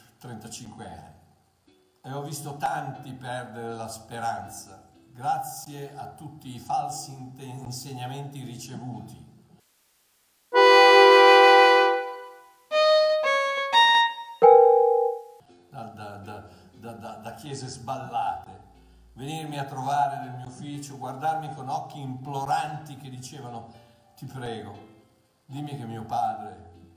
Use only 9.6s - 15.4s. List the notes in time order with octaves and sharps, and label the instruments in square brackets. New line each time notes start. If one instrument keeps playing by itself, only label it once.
[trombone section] F4 G4 [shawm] B4
[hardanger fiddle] D#5
C#5
A#5
[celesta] A#4 B4 G5 G#5